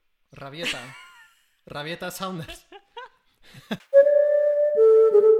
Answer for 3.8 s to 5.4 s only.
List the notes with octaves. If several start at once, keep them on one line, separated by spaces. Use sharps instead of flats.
C#5
D5
A4
G#4
A4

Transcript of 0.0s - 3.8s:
Rabieta. Rabieta Saunders.